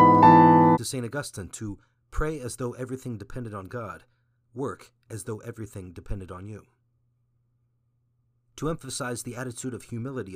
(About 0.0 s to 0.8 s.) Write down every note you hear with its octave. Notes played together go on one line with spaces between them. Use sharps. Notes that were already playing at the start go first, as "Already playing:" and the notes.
Already playing: G#2 E3 B3 B5
E3 B3 A5